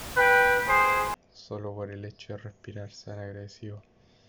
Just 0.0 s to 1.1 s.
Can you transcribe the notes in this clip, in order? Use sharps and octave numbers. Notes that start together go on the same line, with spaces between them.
B4 G5
G#4 C5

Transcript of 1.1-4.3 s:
solo por el hecho de respirar, sean agradecidos.